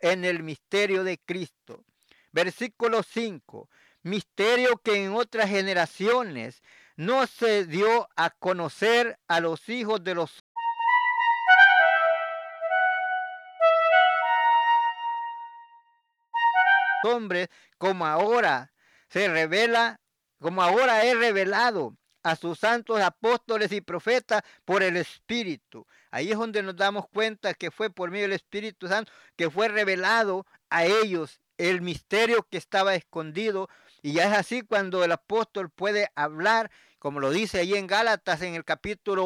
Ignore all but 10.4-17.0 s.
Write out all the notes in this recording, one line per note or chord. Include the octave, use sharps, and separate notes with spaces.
A#5
A#5
B5
A#5
F#5
G5
F#5
E5
E5
F#5
E5
E5
F#5
A#5
A#5
F#5
G5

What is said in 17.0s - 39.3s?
hombres como ahora se revela, como ahora es revelado a sus santos apóstoles y profetas por el Espíritu. Ahí es donde nos damos cuenta que fue por medio del Espíritu Santo que fue revelado a ellos el misterio que estaba escondido. Y ya es así cuando el apóstol puede hablar, como lo dice ahí en Gálatas en el capítulo